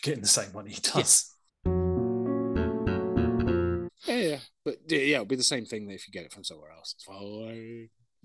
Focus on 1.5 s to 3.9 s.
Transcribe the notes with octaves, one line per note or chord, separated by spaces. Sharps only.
F2 F#3
A#2
C#4
E2 A3
F#2 F#3
E2 A#2
E2
F2 F3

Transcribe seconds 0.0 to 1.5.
getting the same one he does.